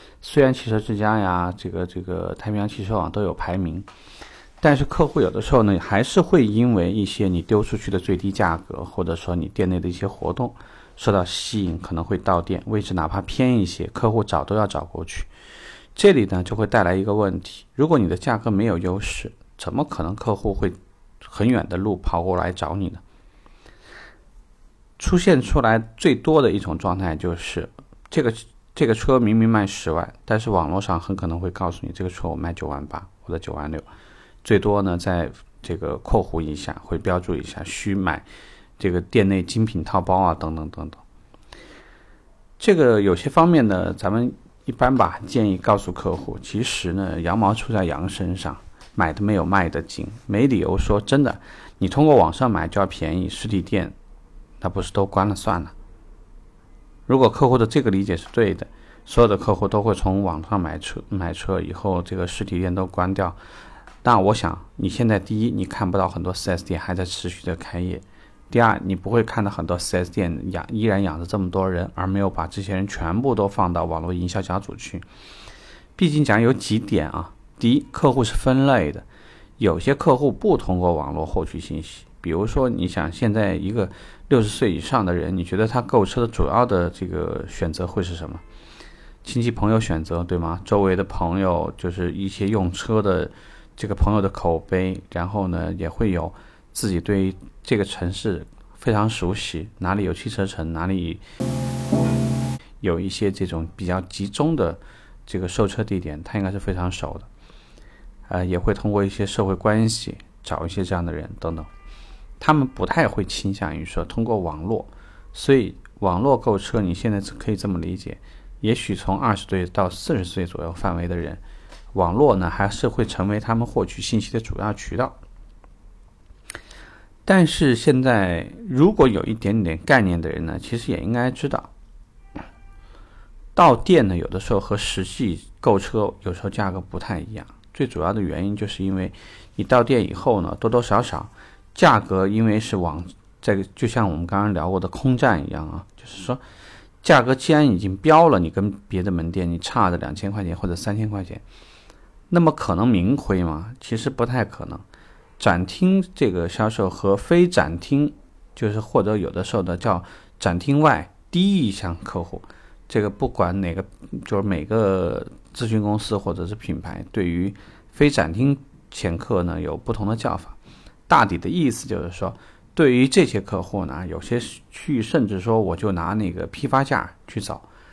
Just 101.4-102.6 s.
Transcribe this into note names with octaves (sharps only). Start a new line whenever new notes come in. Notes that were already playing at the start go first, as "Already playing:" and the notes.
Already playing: D2 C3 F3 C4
D2 C3 E3 A3